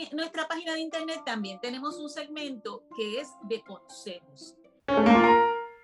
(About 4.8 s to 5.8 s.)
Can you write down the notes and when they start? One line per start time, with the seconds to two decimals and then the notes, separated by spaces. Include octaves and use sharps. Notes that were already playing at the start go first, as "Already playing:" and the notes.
4.88 C#4
4.97 A3
5.06 A#3
5.15 F4
5.24 A#4